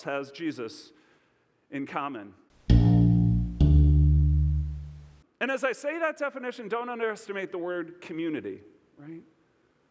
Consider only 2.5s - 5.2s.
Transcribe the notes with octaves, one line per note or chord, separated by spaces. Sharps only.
A#1
D2